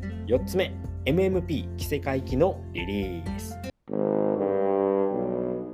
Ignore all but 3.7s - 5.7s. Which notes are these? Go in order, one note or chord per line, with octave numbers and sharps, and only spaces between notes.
G#1
G2
B1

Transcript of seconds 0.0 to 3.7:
4つ目、MMP 着せ替え機のリリース。